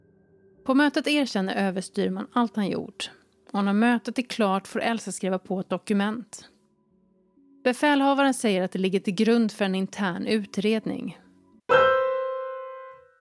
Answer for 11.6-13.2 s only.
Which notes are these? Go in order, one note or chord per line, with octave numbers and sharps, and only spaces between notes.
B4 C5 E6 F#6 G6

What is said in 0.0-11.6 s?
På mötet erkänner överstyrman allt han gjort och när mötet är klart får Elsa skriva på ett dokument. Befälhavaren säger att det ligger till grund för en intern utredning.